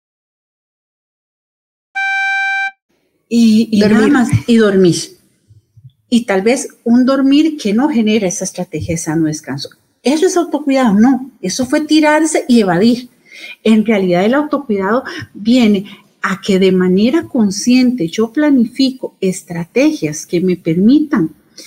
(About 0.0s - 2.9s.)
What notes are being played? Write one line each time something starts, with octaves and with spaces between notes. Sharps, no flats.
G5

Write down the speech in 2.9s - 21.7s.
y, dormir. más, y dormir. Y tal vez un dormir que no genera esa estrategia de sano descanso. Eso es autocuidado, no, eso fue tirarse y evadir. En realidad el autocuidado viene a que de manera consciente yo planifico estrategias que me permitan